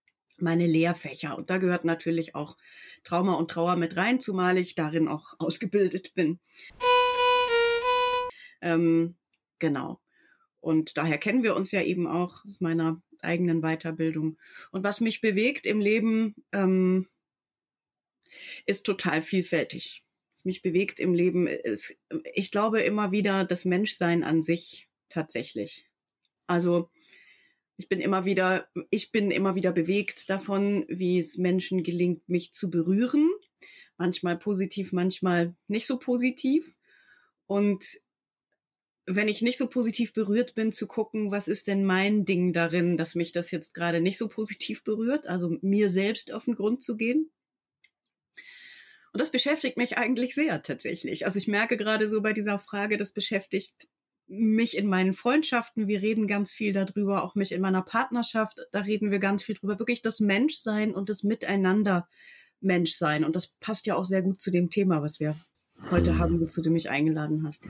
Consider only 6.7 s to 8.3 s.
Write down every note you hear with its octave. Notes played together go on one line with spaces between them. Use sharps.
B4
B4
A#4
B4